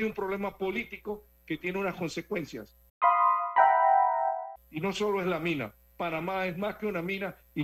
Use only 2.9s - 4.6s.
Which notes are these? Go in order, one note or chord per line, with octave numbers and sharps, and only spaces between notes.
F5 B5 C6 D#6
E5 F#5 G5 A#5 B5